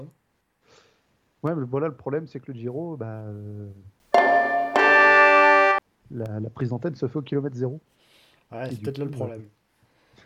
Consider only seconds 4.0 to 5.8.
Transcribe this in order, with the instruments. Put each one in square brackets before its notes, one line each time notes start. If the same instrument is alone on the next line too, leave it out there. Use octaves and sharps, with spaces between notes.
[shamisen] C#3 F5 [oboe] D5
[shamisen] D3 A4 [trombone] D4 [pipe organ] G4 [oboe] A5